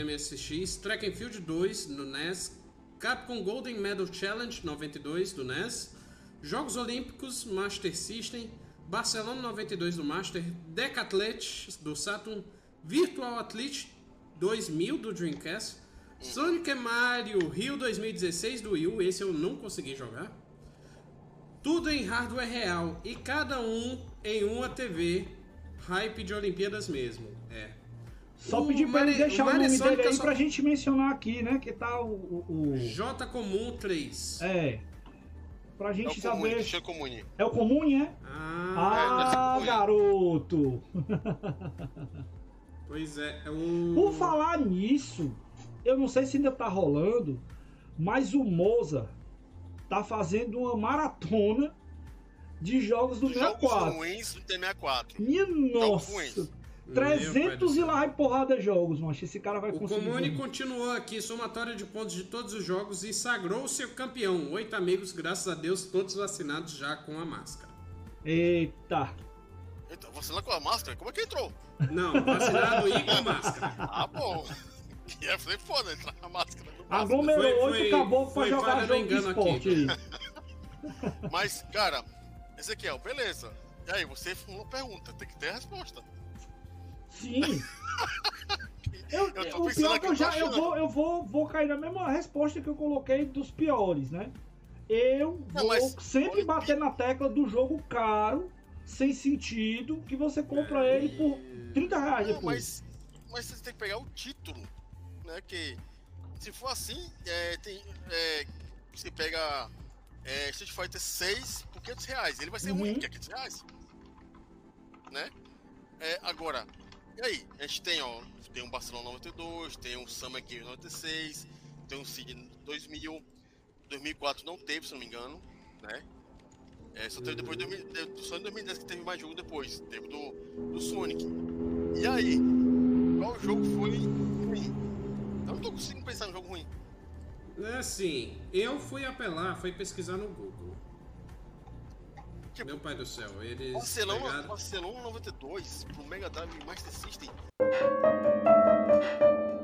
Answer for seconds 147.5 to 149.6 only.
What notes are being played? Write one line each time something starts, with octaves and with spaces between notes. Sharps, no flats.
C5
C#5
D#5
D5
E5
D#5
D5
D5